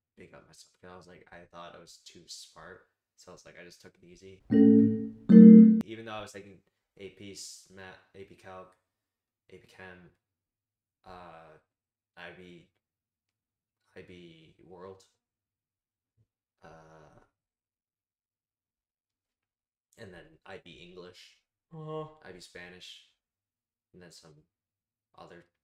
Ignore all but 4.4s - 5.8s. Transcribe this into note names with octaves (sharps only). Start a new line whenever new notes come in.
A2 A3 C#4 A4
F#3 A3 C4 D#4 A#4